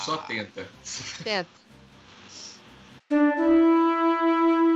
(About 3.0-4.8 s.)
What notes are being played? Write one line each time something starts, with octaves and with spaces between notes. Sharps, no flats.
D4
E4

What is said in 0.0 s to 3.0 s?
Só tenta. Tenta.